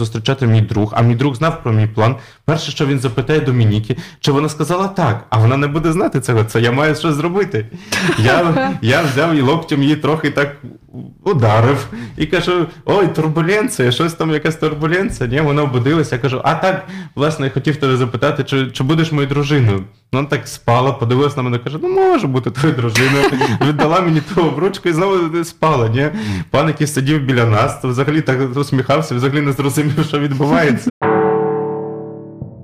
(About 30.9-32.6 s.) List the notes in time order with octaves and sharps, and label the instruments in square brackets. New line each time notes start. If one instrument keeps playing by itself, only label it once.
[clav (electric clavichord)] A2 D3 F#3 G3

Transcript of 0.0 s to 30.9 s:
зустрічати мій друг, а мій друг знав про мій план. Перше, що він запитає Домініки, чи вона сказала так, а вона не буде знати цього. Це я маю щось зробити. Я я взяв і локтем її трохи так ударив і кажу: ой, турбуленція, щось там, якась турбуленція. Ні, Вона обудилася. Я кажу, а так, власне, я хотів тебе запитати, чи чи будеш моєю дружиною? Вона так спала, подивилась на мене, каже, ну може бути твоєю дружиною. Віддала мені ту обручку і знову спала. Ні? Пан, який сидів біля нас, то взагалі так усміхався, взагалі не зрозумів, що відбувається.